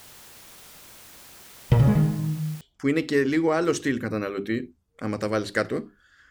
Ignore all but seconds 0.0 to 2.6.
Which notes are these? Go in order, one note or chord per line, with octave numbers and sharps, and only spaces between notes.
A#2
C#3
G#3
D#3